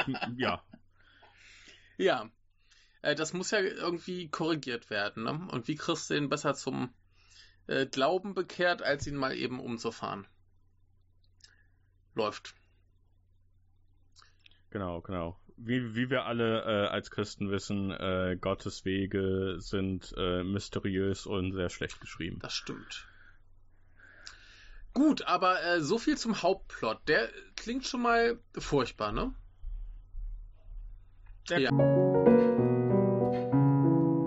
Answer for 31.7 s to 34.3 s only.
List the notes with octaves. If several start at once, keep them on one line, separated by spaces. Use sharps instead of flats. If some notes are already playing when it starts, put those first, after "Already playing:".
Already playing: C#3 A#3
C#5
F#3
A#4
A#3 B4
B2
G3
B3
C#3
E3